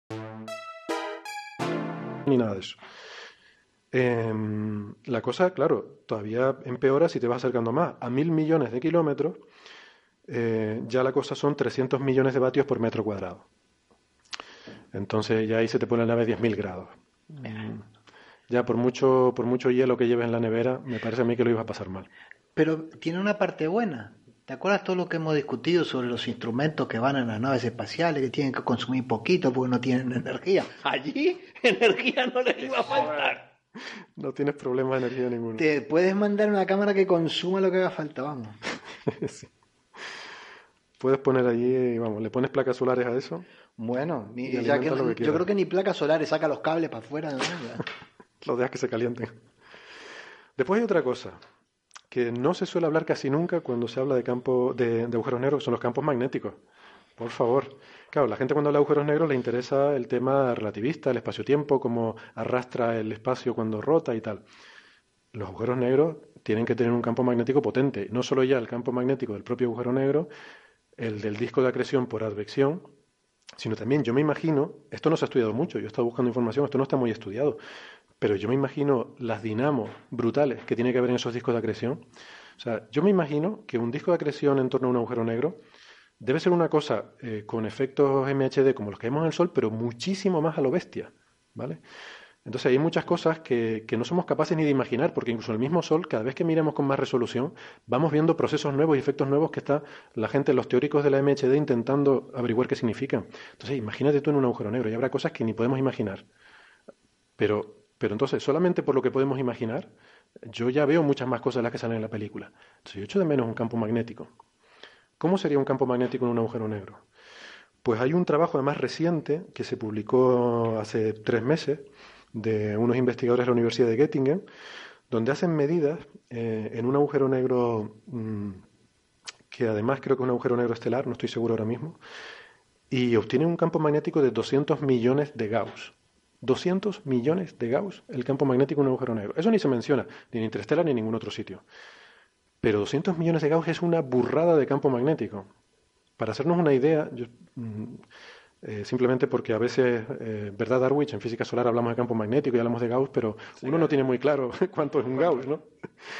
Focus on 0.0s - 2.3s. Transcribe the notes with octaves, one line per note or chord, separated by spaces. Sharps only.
A2
E5 E6
E4 G#4 A#4 D#5 G5 B5
G#5 D7
C3 E3 A3 D4 F4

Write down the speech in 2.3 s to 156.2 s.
ni nada de eso. Em, la cosa, claro, todavía empeora si te vas acercando más. A mil millones de kilómetros, eh, ya la cosa son 300 millones de vatios por metro cuadrado. Entonces ya ahí se te pone la nave a 10.000 grados. Ya por mucho, por mucho hielo que lleves en la nevera, me parece a mí que lo ibas a pasar mal. Pero tiene una parte buena. ¿Te acuerdas todo lo que hemos discutido sobre los instrumentos que van en las naves espaciales, que tienen que consumir poquito porque no tienen energía? Allí energía no les iba a faltar. No tienes problema de energía ninguno. Te puedes mandar una cámara que consuma lo que haga falta, vamos. Puedes poner allí, vamos, le pones placas solares a eso. Bueno, ya que, yo creo que ni placas solares, saca los cables para afuera. ¿no? Los dejas que se calienten. Después hay otra cosa que no se suele hablar casi nunca cuando se habla de campo de, agujeros negros, son los campos magnéticos. Por favor. Claro, la gente cuando habla de agujeros negros le interesa el tema relativista, el espacio-tiempo, cómo arrastra el espacio cuando rota y tal. Los agujeros negros tienen que tener un campo magnético potente, no solo ya el campo magnético del propio agujero negro, el del disco de acreción por advección, sino también yo me imagino, esto no se ha estudiado mucho, yo he estado buscando información, esto no está muy estudiado, pero yo me imagino las dinamos brutales que tiene que haber en esos discos de acreción. O sea, yo me imagino que un disco de acreción en torno a un agujero negro debe ser una cosa eh, con efectos MHD como los que vemos en el Sol, pero muchísimo más a lo bestia, ¿vale? Entonces hay muchas cosas que, que, no somos capaces ni de imaginar, porque incluso el mismo Sol, cada vez que miremos con más resolución, vamos viendo procesos nuevos y efectos nuevos que está la gente, los teóricos de la MHD, intentando averiguar qué significan. Entonces imagínate tú en un agujero negro y habrá cosas que ni podemos imaginar. Pero pero entonces, solamente por lo que podemos imaginar, yo ya veo muchas más cosas de las que salen en la película. Entonces, yo echo de menos un campo magnético. ¿Cómo sería un campo magnético en un agujero negro? Pues hay un trabajo además reciente que se publicó hace tres meses de unos investigadores de la Universidad de Göttingen, donde hacen medidas eh, en un agujero negro mm, que además creo que es un agujero negro estelar, no estoy seguro ahora mismo, y obtienen un campo magnético de 200 millones de Gauss. 200 millones de Gauss el campo magnético en un agujero negro. Eso ni se menciona, ni en Interstellar ni en ningún otro sitio. Pero 200 millones de Gauss es una burrada de campo magnético. Para hacernos una idea, mm, eh, simplemente porque a veces, eh, ¿verdad, Darwin? En física solar hablamos de campo magnético y hablamos de Gauss, pero uno no tiene muy claro cuánto es un Gauss, ¿no?